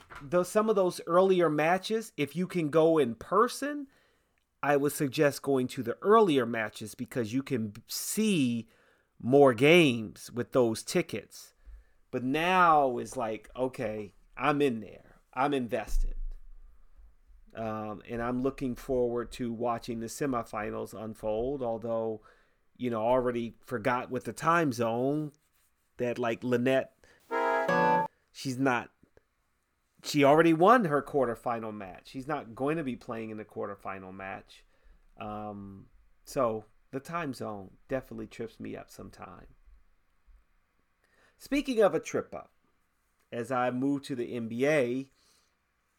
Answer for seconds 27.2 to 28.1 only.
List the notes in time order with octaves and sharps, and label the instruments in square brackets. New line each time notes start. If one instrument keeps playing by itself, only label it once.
[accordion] C4 E4 G#4 [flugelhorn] A#4
[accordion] F2 D3 [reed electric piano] F3 C#5 G#6 [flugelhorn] B3 [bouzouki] D4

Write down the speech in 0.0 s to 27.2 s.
the, some of those earlier matches, if you can go in person, I would suggest going to the earlier matches because you can see more games with those tickets. But now is like, okay, I'm in there. I'm invested. Um, and I'm looking forward to watching the semifinals unfold. Although, you know, already forgot with the time zone that like Linette,